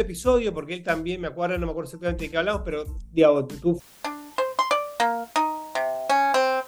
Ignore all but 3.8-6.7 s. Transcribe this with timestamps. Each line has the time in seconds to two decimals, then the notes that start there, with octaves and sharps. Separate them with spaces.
4.04 D4
4.38 C5
4.59 C6
4.71 D5
5.00 A#3
5.36 D#4
5.75 C3
6.09 C#4
6.34 C4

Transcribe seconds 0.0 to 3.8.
episodio porque él también, me acuerdo, no me acuerdo exactamente de qué hablamos, pero digamos, fue